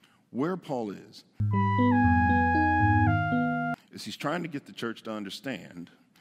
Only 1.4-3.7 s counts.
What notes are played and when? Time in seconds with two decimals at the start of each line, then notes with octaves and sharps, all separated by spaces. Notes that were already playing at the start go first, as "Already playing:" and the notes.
Already playing: G#2
1.53 G3 B5
1.78 B3
1.92 G#5
2.04 F2
2.29 B3
2.55 D#4
2.80 G#2
3.07 D#3 F5
3.32 B3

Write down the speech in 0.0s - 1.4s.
where Paul is,